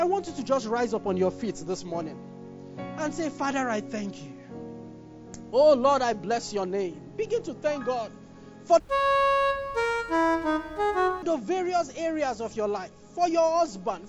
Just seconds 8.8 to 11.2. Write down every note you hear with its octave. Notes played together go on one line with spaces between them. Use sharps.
C#5
A#4
E4
D#4
G#4
F#4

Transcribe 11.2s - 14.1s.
the various areas of your life, for your husband,